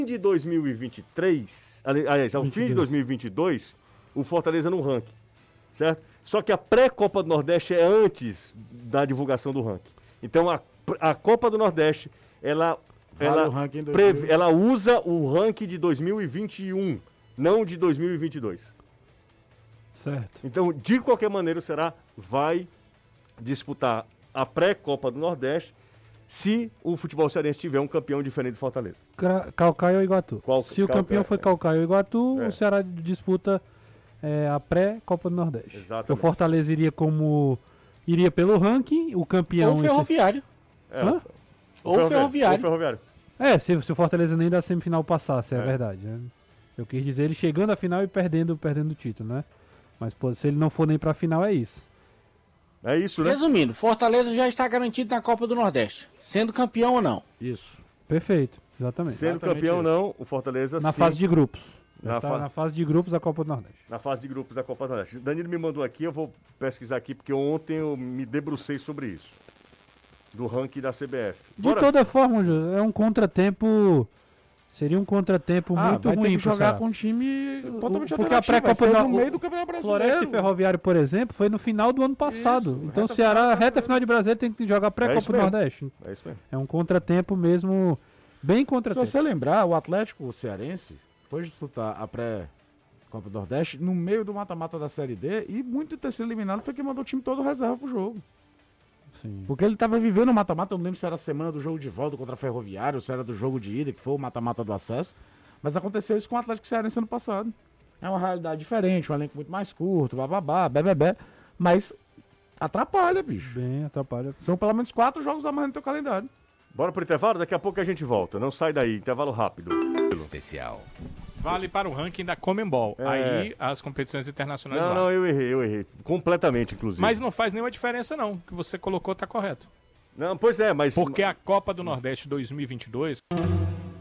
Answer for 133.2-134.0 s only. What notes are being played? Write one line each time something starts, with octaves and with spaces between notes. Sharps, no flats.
F3
E3
F#2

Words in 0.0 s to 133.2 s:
de 2023, aliás, ao 22. fim de 2022, o Fortaleza no ranking, certo? Só que a pré-Copa do Nordeste é antes da divulgação do ranking. Então a a Copa do Nordeste, ela, vale ela, preve, ela usa o ranking de 2021, não de 2022. Certo. Então, de qualquer maneira, o Ceará vai disputar a pré-Copa do Nordeste se o futebol cearense tiver um campeão diferente do Fortaleza. Calcaia ou Iguatu. Qual, se o campeão é, for Calcaia ou Iguatu, é. o Ceará disputa é, a pré-Copa do Nordeste. Exatamente. O Fortaleza iria como iria pelo ranking, o campeão... Ou ferroviário. É, ou, ou ferroviário. Ou ferroviário. É, se, se o Fortaleza nem da semifinal passasse, é, é verdade. Né? Eu quis dizer ele chegando à final e perdendo, perdendo o título, né? Mas pô, se ele não for nem pra final, é isso. É isso, né? Resumindo, Fortaleza já está garantido na Copa do Nordeste, sendo campeão ou não. Isso. Perfeito, exatamente. Sendo exatamente campeão ou não, o Fortaleza Na sim. fase de grupos. Na, fa... na, fase de grupos da Copa do Nordeste. Na fase de grupos da Copa do Nordeste. Danilo me mandou aqui, eu vou pesquisar aqui, porque ontem eu me debrucei sobre isso do ranking da CBF. Bora. De toda forma, é um contratempo. Seria um contratempo ah, muito vai ruim ter que jogar com um time totalmente o, Porque a pré-copa no meio do Campeonato Brasileiro. Floresta e Ferroviário, por exemplo, foi no final do ano passado. Isso, então o Ceará, reta final de Brasileiro, tem que jogar pré-copa é do Nordeste. É isso mesmo. É um contratempo mesmo, bem contratempo. Se você lembrar, o Atlético Cearense foi disputar a pré Copa do Nordeste no meio do mata-mata da Série D e muito ter sido eliminado foi quem mandou o time todo reserva pro jogo. Sim. Porque ele estava vivendo o mata-mata, eu não lembro se era a semana do jogo de volta contra a Ferroviário, se era do jogo de ida, que foi o mata-mata do acesso. Mas aconteceu isso com o Atlético Cearense ano passado. É uma realidade diferente, um elenco muito mais curto, bababá, bebê, mas atrapalha, bicho. Bem, atrapalha. São pelo menos quatro jogos a mais no teu calendário. Bora pro intervalo? Daqui a pouco a gente volta. Não sai daí. Intervalo rápido. Especial. Vale para o ranking da Comembol. É. Aí as competições internacionais Não, valem. não, eu errei, eu errei. Completamente, inclusive. Mas não faz nenhuma diferença, não. O que você colocou tá correto. Não, pois é, mas. Porque a Copa do Nordeste 2022,